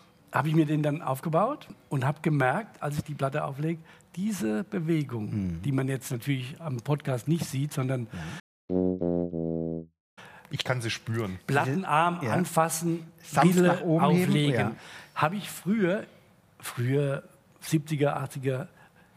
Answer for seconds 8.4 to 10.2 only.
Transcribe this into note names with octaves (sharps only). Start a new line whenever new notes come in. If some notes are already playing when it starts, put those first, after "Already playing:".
F#2
F2
E2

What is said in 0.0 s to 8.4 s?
habe ich mir den dann aufgebaut und habe gemerkt, als ich die Platte auflege, diese Bewegung, Hm. die man jetzt natürlich am Podcast nicht sieht, sondern